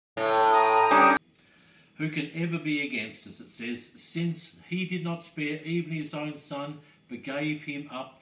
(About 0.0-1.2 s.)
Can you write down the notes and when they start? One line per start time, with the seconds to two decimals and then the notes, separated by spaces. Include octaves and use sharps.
0.17 A2
0.52 G5 A#5 D#6
0.91 G3 C#4 D4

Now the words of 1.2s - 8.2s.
Who can ever be against us? It says, since He did not spare even His own Son, but gave Him up